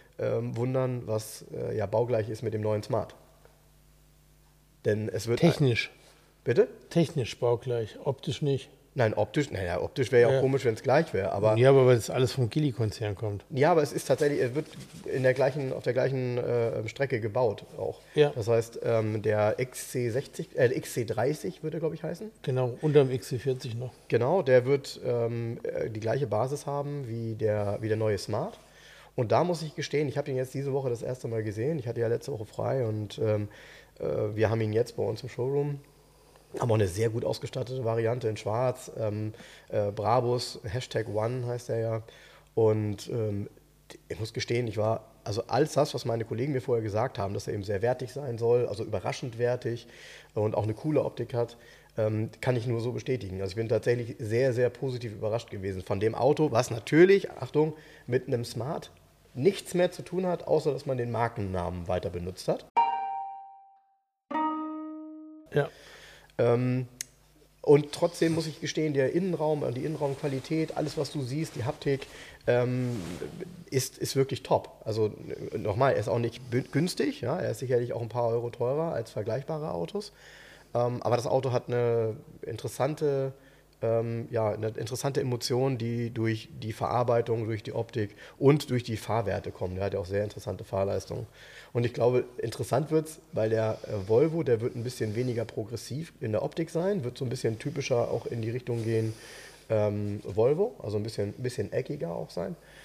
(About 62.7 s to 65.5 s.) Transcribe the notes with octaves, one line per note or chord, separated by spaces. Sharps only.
G5 A#5
D4 D#4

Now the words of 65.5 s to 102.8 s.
Ja. Ähm, und trotzdem muss ich gestehen, der Innenraum und die Innenraumqualität, alles, was du siehst, die Haptik, ähm, ist, ist wirklich top. Also nochmal, er ist auch nicht günstig, ja? er ist sicherlich auch ein paar Euro teurer als vergleichbare Autos. Ähm, aber das Auto hat eine interessante ähm, ja, eine interessante Emotion, die durch die Verarbeitung, durch die Optik und durch die Fahrwerte kommt. Der hat ja auch sehr interessante Fahrleistungen. Und ich glaube, interessant wird es, weil der äh, Volvo, der wird ein bisschen weniger progressiv in der Optik sein, wird so ein bisschen typischer auch in die Richtung gehen ähm, Volvo, also ein bisschen, bisschen eckiger auch sein.